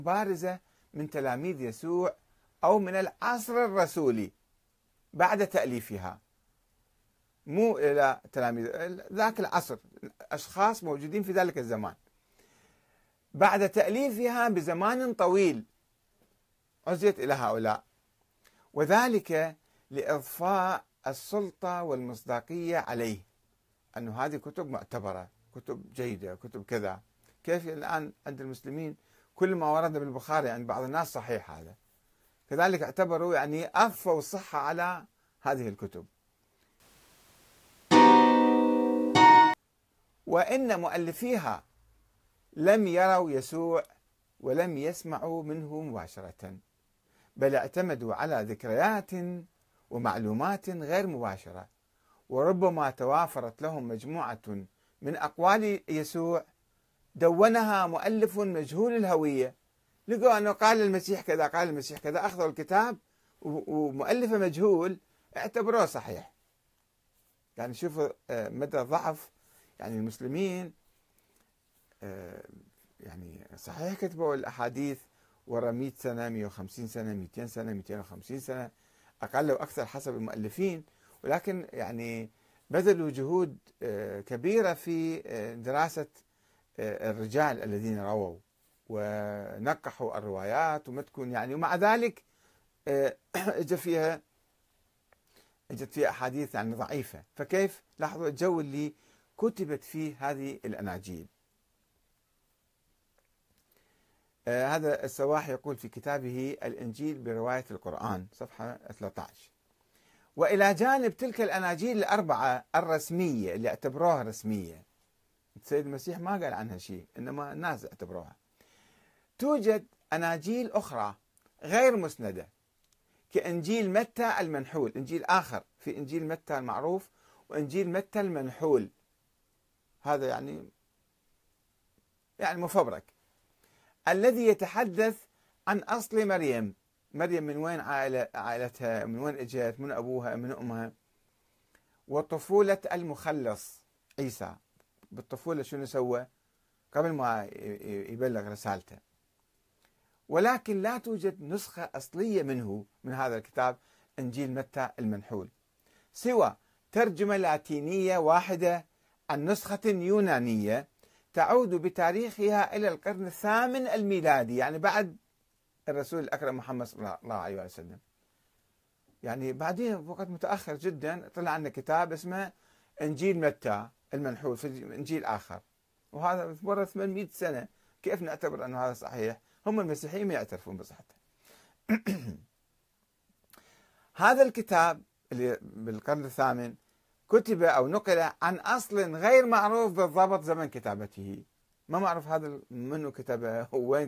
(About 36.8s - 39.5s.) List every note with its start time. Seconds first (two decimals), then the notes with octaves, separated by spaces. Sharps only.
37.91 B3 D#4 F#4 G4 B4 C5
39.15 D#4 F#4 F#5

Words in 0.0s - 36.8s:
بارزة من تلاميذ يسوع أو من العصر الرسولي بعد تأليفها. مو إلى تلاميذ ذاك العصر أشخاص موجودين في ذلك الزمان. بعد تأليفها بزمان طويل عزيت إلى هؤلاء. وذلك لإضفاء السلطة والمصداقية عليه. أن هذه كتب معتبرة كتب جيدة كتب كذا. كيف الآن عند المسلمين كل ما ورد بالبخاري عند بعض الناس صحيح هذا. كذلك اعتبروا يعني أضفوا الصحة على هذه الكتب.